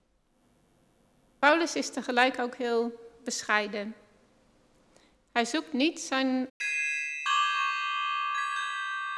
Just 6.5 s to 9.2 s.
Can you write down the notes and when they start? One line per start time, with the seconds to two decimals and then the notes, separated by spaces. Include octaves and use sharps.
6.60 G#6 B6 C7 D#7 E7
7.26 C#6 D6 G6 G#6 F#7 G7
7.54 C#6
8.35 G#6 B6
8.56 G6